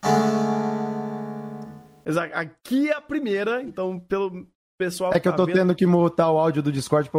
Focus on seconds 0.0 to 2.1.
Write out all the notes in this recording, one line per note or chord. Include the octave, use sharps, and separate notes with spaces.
D3 G#3 A3 B3 C#4 D4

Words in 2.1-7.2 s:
Aqui é a primeira, então, pelo, pessoal É que eu tá tô vendo- tendo que mutar o áudio do Discord pra